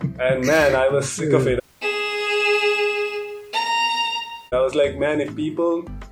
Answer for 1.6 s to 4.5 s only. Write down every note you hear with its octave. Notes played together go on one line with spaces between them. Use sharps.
G#4 E7
A#5